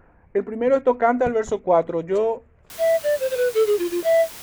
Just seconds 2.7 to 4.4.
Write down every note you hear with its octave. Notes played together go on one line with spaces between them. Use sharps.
E5
D5
C5
C5
B4
A4
G#4
F4
F4
E5